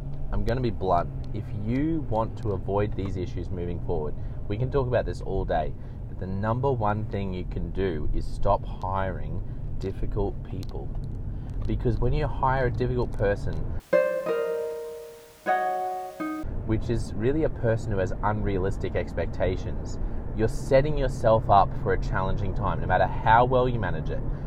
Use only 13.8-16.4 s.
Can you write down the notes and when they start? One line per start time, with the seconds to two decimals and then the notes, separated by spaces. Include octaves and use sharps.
13.93 C5 D5
14.26 A#4 D#5
15.46 F#4 C#5 D#5 F#5
16.20 D#4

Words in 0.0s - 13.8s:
I'm going to be blunt. If you want to avoid these issues moving forward, we can talk about this all day but the number one thing you can do is stop hiring difficult people. Because when you hire a difficult person,